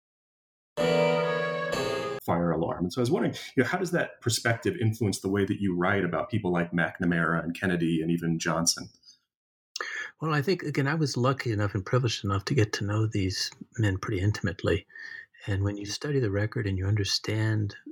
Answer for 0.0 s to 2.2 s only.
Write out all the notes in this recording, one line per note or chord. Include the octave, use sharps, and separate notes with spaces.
D3 E3 B3 A#4
C#5
A2 C3 C4 G#4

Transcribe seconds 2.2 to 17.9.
fire alarm. And so I was wondering, you know, how does that perspective influence the way that you write about people like McNamara and Kennedy and even Johnson? Well, I think, again, I was lucky enough and privileged enough to get to know these men pretty intimately. And when you study the record and you understand